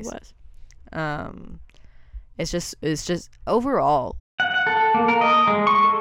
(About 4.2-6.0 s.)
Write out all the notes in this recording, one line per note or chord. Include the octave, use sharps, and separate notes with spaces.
F#5
F#5
A4
A#3
A#4
D#5
G#3
C#6
A4